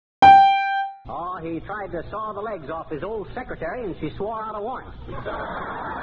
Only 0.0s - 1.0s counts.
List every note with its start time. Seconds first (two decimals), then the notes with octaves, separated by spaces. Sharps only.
0.22 G5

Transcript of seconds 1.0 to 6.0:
Oh, he tried to saw the legs off his old secretary, and she swore out a warrant.